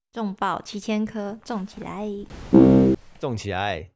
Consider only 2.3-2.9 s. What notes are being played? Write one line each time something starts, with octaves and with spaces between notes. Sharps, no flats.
C2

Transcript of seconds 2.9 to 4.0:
种起来。